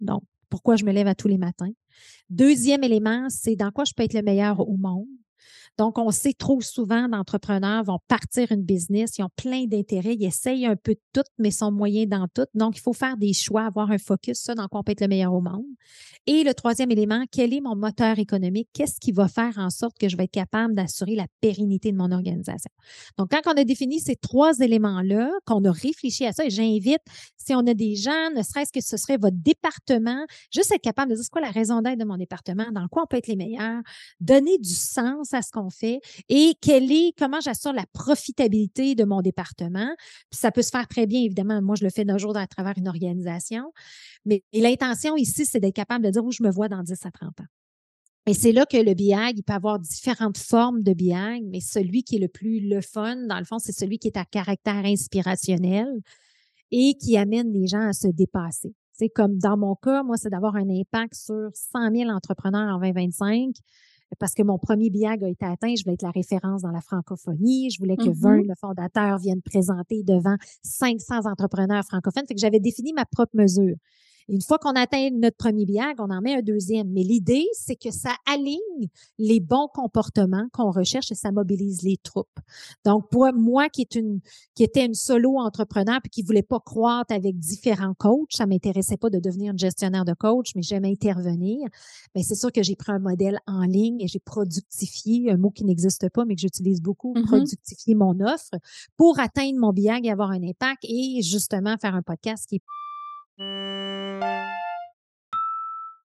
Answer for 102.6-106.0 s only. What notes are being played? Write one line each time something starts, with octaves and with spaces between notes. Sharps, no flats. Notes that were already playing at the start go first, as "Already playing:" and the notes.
D6
G3 F#7
F5 A5
E6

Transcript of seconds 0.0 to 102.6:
Donc, pourquoi je me lève à tous les matins. Deuxième élément, c'est dans quoi je peux être le meilleur au monde. Donc, on sait trop souvent d'entrepreneurs vont partir une business, ils ont plein d'intérêts, ils essayent un peu de tout, mais sont moyens dans tout. Donc, il faut faire des choix, avoir un focus, ça, dans quoi on peut être le meilleur au monde. Et le troisième élément, quel est mon moteur économique? Qu'est-ce qui va faire en sorte que je vais être capable d'assurer la pérennité de mon organisation? Donc, quand on a défini ces trois éléments-là, qu'on a réfléchi à ça, et j'invite, si on a des gens, ne serait-ce que ce serait votre département, juste être capable de dire c'est quoi la raison d'être de mon département, dans quoi on peut être les meilleurs, donner du sens à ce qu'on fait et quelle est, comment j'assure la profitabilité de mon département. Ça peut se faire très bien, évidemment. Moi, je le fais d'un jour à travers une organisation. Mais l'intention ici, c'est d'être capable de dire où je me vois dans 10 à 30 ans. Et c'est là que le BIAG, il peut avoir différentes formes de BIAG, mais celui qui est le plus le fun, dans le fond, c'est celui qui est à caractère inspirationnel. et qui amène les gens à se dépasser. C'est comme dans mon cas, moi, c'est d'avoir un impact sur 100 000 entrepreneurs en 2025 parce que mon premier BIAG a été atteint, je voulais être la référence dans la francophonie. Je voulais que mm-hmm. Vern, le fondateur, vienne présenter devant 500 entrepreneurs francophones. Fait que j'avais défini ma propre mesure une fois qu'on atteint notre premier biag, on en met un deuxième. Mais l'idée, c'est que ça aligne les bons comportements qu'on recherche et ça mobilise les troupes. Donc, pour moi qui est une, qui était une solo entrepreneur puis qui voulait pas croître avec différents coachs, ça m'intéressait pas de devenir une gestionnaire de coach, mais j'aime intervenir. Mais c'est sûr que j'ai pris un modèle en ligne et j'ai productifié, un mot qui n'existe pas, mais que j'utilise beaucoup, mm-hmm. productifier mon offre pour atteindre mon biag et avoir un impact et justement faire un podcast qui est